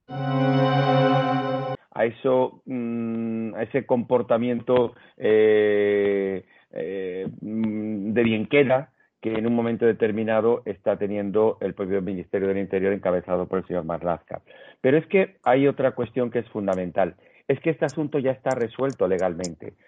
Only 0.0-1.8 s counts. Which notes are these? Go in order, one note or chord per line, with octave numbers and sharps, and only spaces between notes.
C#3 C4 F#5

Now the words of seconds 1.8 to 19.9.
a, eso, mm, a ese comportamiento eh, eh, de bien queda que en un momento determinado está teniendo el propio Ministerio del Interior encabezado por el señor Marlaska. Pero es que hay otra cuestión que es fundamental. Es que este asunto ya está resuelto legalmente.